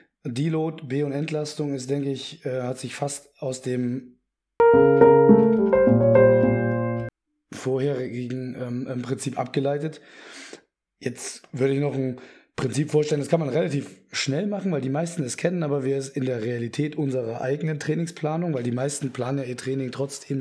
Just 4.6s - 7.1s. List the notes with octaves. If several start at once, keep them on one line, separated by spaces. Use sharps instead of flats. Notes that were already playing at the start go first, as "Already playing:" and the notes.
Already playing: A#4
C#3
C#3 A#4
A3
G3
C5
A#2
C#5
G3 C5
A#2